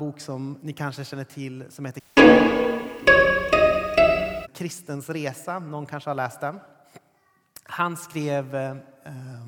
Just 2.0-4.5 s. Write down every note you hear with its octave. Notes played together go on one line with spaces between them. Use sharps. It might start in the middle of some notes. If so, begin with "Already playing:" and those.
D#3 A#3 C#4 B4
C#5
D#5
E5